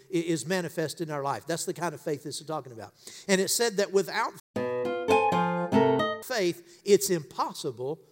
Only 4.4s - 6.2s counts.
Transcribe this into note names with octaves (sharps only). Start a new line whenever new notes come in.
B2
F4
A4 C5 F5 G#5
F3 F4 C5 G#5
C3 A3 A4 A#4
D#5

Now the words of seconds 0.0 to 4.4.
is manifest in our life. That's the kind of faith this is talking about. And it said that without